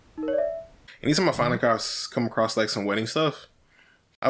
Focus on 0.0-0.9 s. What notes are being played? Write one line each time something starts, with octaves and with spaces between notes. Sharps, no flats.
D#4
A#4
C#5
D5
E5